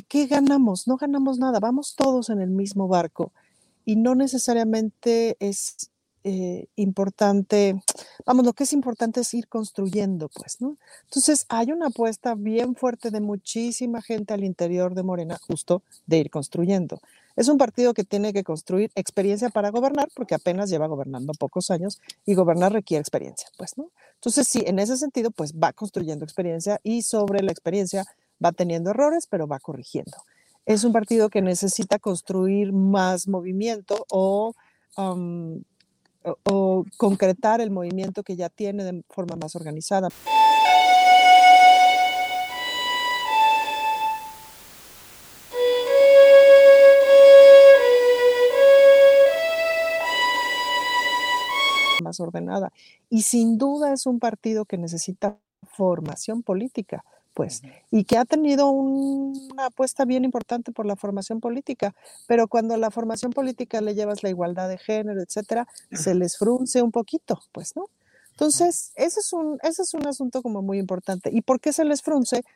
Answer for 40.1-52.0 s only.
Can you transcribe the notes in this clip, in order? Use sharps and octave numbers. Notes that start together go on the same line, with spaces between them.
A5
F#5
B5
A5
A5
B4
C#5
C#5
B4
C#5
E5
B5
B5
C#6